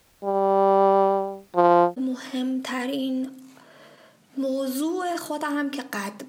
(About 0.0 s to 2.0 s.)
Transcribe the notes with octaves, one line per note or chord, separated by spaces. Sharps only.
G3
F3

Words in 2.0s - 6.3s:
مهمترین موضوع خودم که قد